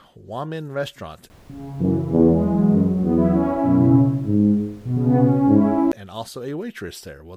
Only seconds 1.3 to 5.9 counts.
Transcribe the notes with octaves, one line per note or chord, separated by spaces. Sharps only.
C#3
F#2 E3
E2
G#3
F#3
F#2
E2 B3
E4
C#4
E4
C#4
F#2 B2
C#3
G#2
B2
C#3
B3
B2 C#4
C#4
G#2
E4
C#4
E4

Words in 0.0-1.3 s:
Wanmin restaurant